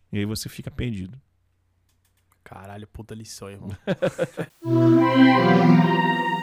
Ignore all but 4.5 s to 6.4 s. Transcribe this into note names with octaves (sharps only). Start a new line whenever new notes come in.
B2 E4
C4 G5 B5 C6
E3 F#3 B3 F4 G4
A#5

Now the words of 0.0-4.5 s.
E aí você fica perdido. Caralho, puta lição, irmão.